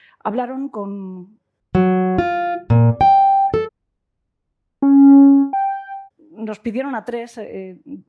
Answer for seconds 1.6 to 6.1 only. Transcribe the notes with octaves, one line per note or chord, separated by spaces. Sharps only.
F#3
F4
A#2
G5
A4
C#4
G5